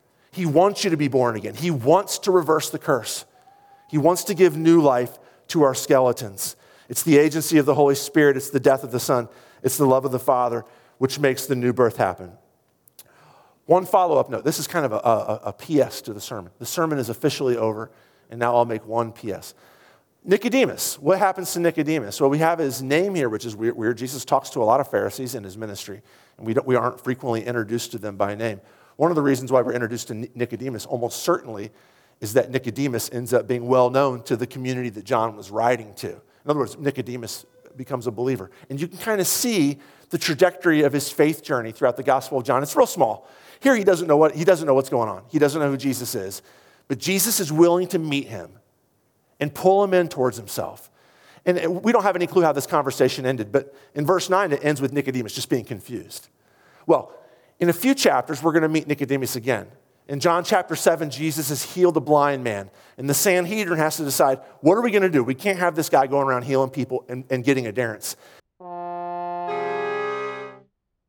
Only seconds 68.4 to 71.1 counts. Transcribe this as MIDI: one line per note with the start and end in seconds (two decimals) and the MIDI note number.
68.62 70.18 53
69.49 70.61 48
69.49 70.61 55
69.49 70.61 68